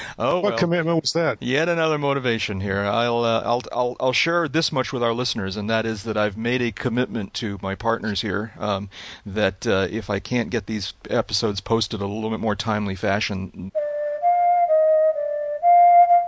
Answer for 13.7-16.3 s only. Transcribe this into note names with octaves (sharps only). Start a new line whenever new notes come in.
D#5
D5
F5
D#5
D5
F5
F5